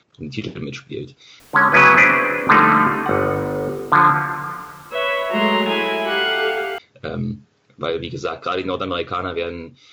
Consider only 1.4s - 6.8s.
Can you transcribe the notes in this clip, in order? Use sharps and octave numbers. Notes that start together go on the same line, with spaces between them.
D3 G#3 C#4
C#3 F#3 B3 C#4 E4 B4
C4 D4 G#4 B4 C5 D5
D3 F3 G3 A3 A#3 D#4
G1 F#5
D3 F3
B4 C#5 E5
F#3 G#3 A3 A#5 C6
E4 G#5
G4 A4 F5 F#5